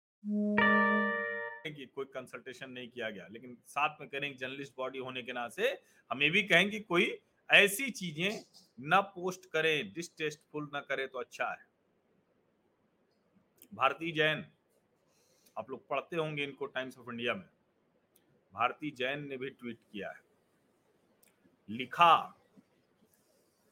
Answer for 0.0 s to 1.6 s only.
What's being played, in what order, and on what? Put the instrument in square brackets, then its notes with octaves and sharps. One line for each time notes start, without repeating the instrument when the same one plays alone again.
[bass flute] G#3
[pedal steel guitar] A#4 D5